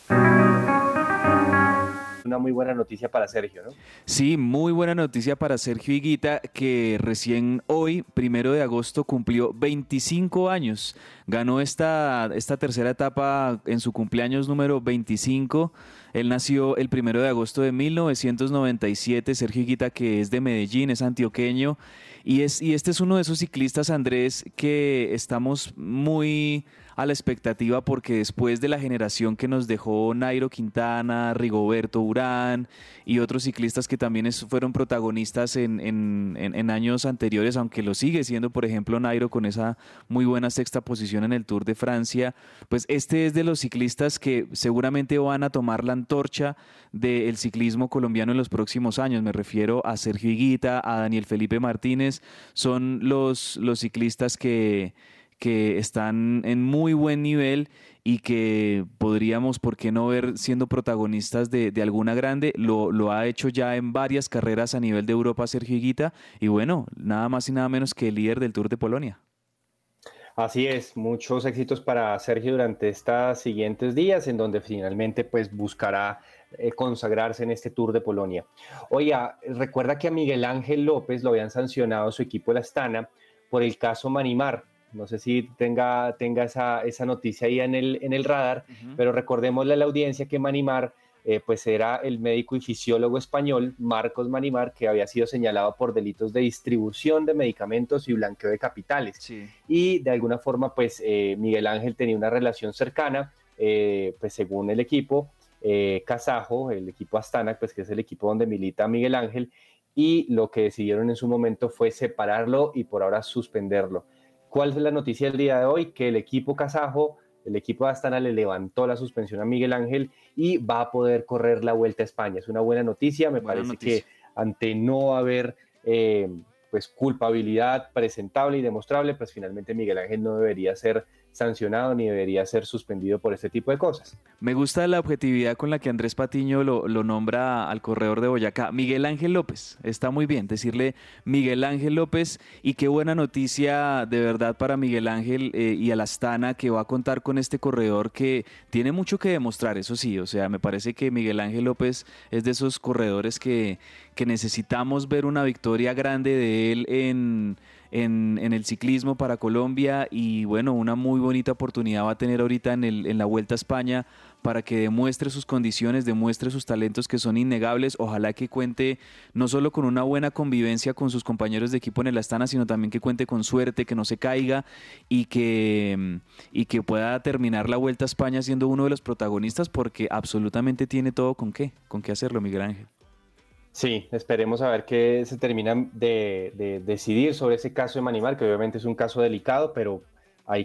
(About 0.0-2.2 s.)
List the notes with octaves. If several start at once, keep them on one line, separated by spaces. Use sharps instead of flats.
B2 G3 C#4 D#4
E4
D#4
C#4
D#4
G4
G2 G3 C#4 D#4
C#4